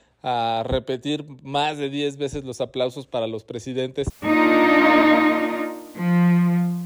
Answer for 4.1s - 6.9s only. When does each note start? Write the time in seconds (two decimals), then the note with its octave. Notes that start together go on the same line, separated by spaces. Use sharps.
4.24 A#3 D4 D#4 F4
5.97 F3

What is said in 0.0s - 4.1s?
a repetir más de 10 veces los aplausos para los presidentes